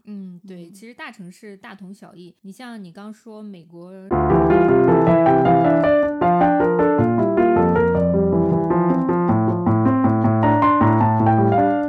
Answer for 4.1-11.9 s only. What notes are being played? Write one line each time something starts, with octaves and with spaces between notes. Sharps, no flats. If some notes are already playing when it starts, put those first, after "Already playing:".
D2 F4
E3 G4
G3 F4
C3 F4
E3 A4
E3 E5
C3 G5
E3 F5
D4 E5
D4 D5
D4
F3 F5
D4 G5
F3 A#4
D4 A4
A#2 F4
G3 E4
A#3 F4
F2 A4
F2 A#4
F2 D5
G3
E3
E3
F3
C4
F3
A2
F3
A2
C4
A2
A2
D4 A#5
D4 C6
A2 A#5
A2 A5
A2
G5
G3
F5
D4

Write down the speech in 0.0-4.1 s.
嗯，对，其实大城市大同小异。你像你刚说美国